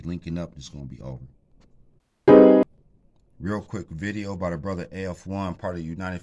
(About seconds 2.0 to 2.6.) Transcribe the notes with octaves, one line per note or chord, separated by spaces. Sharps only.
G3 C4 D#4 G#4 B4